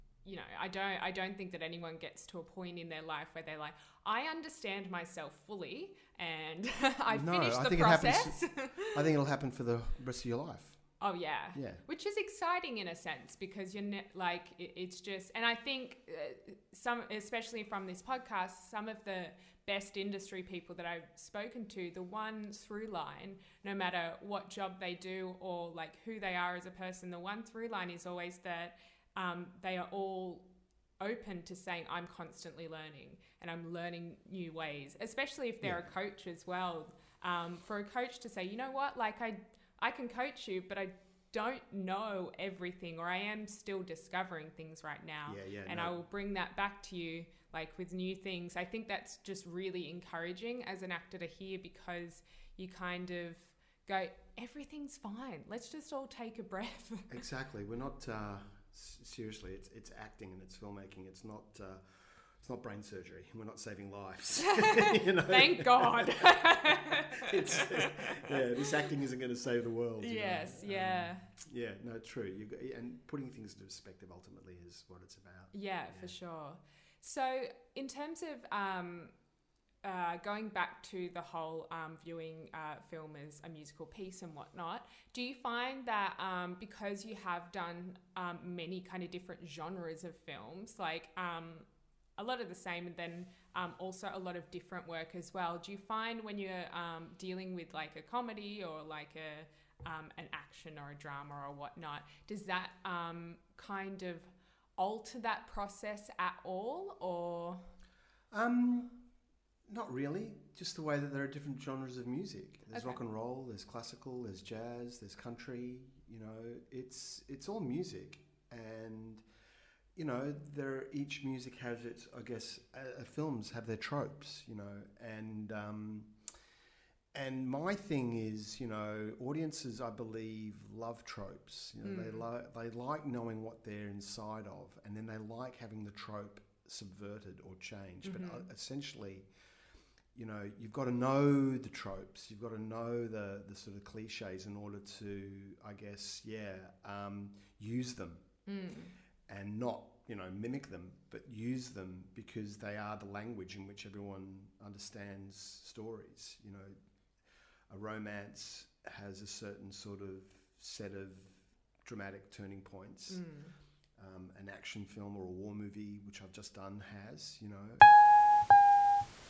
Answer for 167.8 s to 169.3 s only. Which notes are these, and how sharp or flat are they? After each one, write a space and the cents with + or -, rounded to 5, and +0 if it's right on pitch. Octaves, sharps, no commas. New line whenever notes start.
G#5 +5
G#5 -45